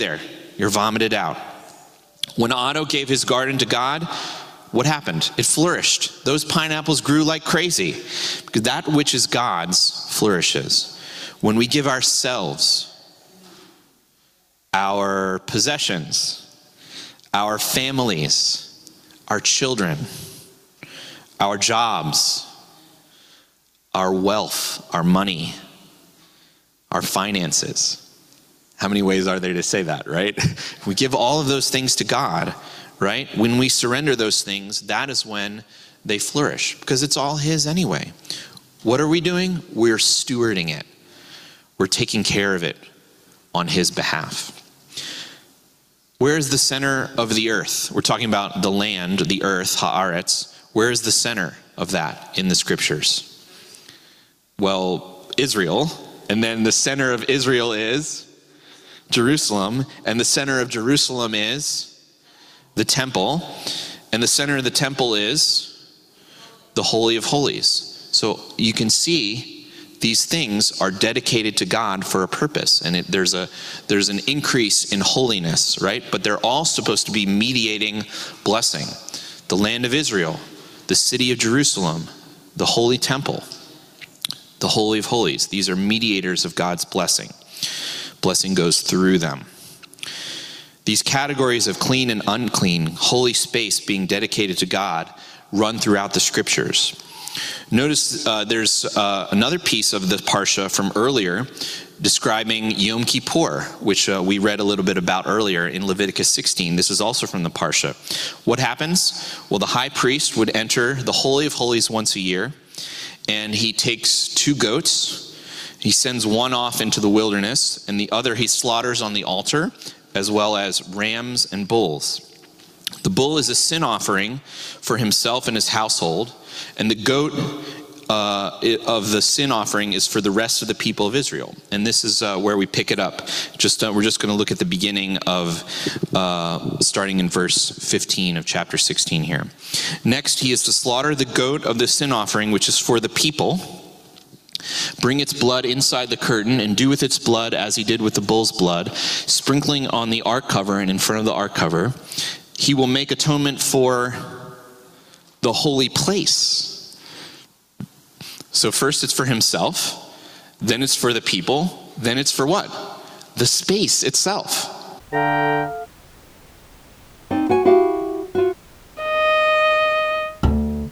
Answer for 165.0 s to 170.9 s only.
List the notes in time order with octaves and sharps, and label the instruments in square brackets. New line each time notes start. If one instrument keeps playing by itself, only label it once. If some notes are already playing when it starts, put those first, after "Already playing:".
[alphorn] D3 [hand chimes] A4 F5 F6 [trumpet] G5 [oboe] A#5
[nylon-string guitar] C4 D#4 D5
F#4 F#5 G#5
E4 F#4 G4 F5
F4 F#4
[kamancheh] D#5
[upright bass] D2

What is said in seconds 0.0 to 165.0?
there. You're vomited out. When Otto gave his garden to God, what happened? It flourished. Those pineapples grew like crazy because that which is God's flourishes. When we give ourselves, our possessions, our families, our children, our jobs, our wealth, our money, our finances. How many ways are there to say that, right? we give all of those things to God, right? When we surrender those things, that is when they flourish because it's all His anyway. What are we doing? We're stewarding it, we're taking care of it on His behalf. Where is the center of the earth? We're talking about the land, the earth, haaretz. Where is the center of that in the scriptures? Well, Israel. And then the center of Israel is Jerusalem. And the center of Jerusalem is the temple. And the center of the temple is the Holy of Holies. So you can see these things are dedicated to God for a purpose, and it, there's a there's an increase in holiness, right? But they're all supposed to be mediating blessing. The land of Israel, the city of Jerusalem, the holy temple, the holy of holies. These are mediators of God's blessing. Blessing goes through them. These categories of clean and unclean, holy space being dedicated to God, run throughout the scriptures. Notice uh, there's uh, another piece of the Parsha from earlier describing Yom Kippur, which uh, we read a little bit about earlier in Leviticus 16. This is also from the Parsha. What happens? Well, the high priest would enter the Holy of Holies once a year, and he takes two goats. He sends one off into the wilderness, and the other he slaughters on the altar, as well as rams and bulls. The bull is a sin offering for himself and his household, and the goat uh, of the sin offering is for the rest of the people of Israel. And this is uh, where we pick it up. Just uh, we're just going to look at the beginning of uh, starting in verse 15 of chapter 16 here. Next, he is to slaughter the goat of the sin offering, which is for the people. Bring its blood inside the curtain and do with its blood as he did with the bull's blood, sprinkling on the ark cover and in front of the ark cover. He will make atonement for the holy place. So, first it's for himself, then it's for the people, then it's for what? The space itself.